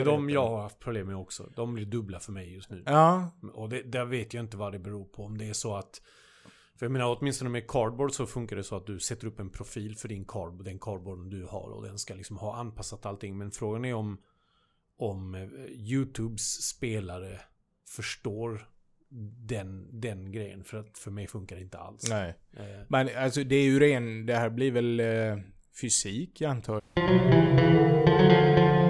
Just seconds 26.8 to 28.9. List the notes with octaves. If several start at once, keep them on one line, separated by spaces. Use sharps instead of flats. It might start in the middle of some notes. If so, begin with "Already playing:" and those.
F3
B2 F#3
C3
E3
C#3
C#3 E3
D3
E3
D#3
D3 F3
F#3
F3
F3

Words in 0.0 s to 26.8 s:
de jag har haft problem med också. De blir dubbla för mig just nu. Ja, Och det, där vet jag inte vad det beror på. Om det är så att... För jag menar åtminstone med cardboard så funkar det så att du sätter upp en profil för din cardboard, den cardboarden du har och den ska liksom ha anpassat allting. Men frågan är om, om eh, YouTubes spelare förstår den, den grejen. För att för mig funkar det inte alls. nej. Eh, Men alltså det är ju ren, det här blir väl eh, fysik antar